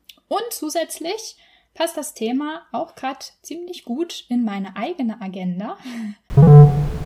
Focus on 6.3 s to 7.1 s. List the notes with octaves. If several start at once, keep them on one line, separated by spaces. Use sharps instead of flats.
C#3
E3
D3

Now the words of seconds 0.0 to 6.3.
Und zusätzlich passt das Thema auch gerade ziemlich gut in meine eigene Agenda.